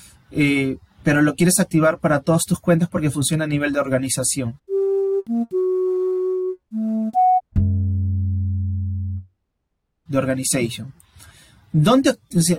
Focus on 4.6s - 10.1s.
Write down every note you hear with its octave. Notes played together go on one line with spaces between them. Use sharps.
G4
A#3
F#4
A3
F#5
F#2 G#3